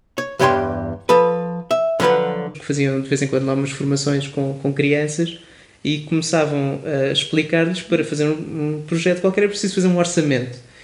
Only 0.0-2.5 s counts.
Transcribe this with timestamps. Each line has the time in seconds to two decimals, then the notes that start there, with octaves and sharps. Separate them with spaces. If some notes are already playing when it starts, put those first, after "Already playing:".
0.18 C#5
0.39 E2 G2 G4 C#5 G5 C6
1.09 F3 A4 B4
1.71 E5
2.00 D3 F3 F#3 B4 F#5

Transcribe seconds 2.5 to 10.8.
que faziam de vez em quando lá umas formações com, com crianças e começavam a explicar-lhes para fazer um, um projeto qualquer é preciso fazer um orçamento.